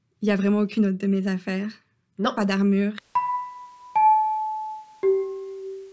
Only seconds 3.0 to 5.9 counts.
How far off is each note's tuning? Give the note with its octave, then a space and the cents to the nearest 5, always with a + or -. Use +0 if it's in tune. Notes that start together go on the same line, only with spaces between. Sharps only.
B5 +5
A5 -30
G4 -20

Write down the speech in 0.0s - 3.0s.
Il y a vraiment aucune autre de mes affaires. Non. Pas d'armure.